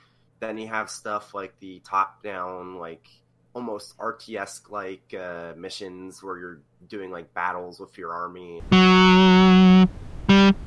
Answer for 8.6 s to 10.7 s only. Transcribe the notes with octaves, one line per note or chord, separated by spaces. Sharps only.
F#3
G3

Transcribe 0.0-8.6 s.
then you have stuff like the top down, like almost RTS like uh, missions where you're doing like battles with your army.